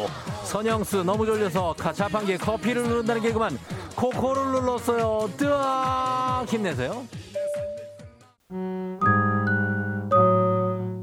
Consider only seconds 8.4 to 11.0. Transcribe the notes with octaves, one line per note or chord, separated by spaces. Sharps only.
F#3
G#2 G3 D#6 G#6
F#6
A2 F#3 C#5 D#6